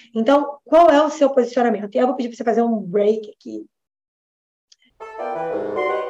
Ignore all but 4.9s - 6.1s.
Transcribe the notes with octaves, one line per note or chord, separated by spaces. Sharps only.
A4
B3 E4 F4 A#4 D5 G5
E3 B4
C2 G#2
F#4 D5 C6
G4 B4 C#5 D#5 F#5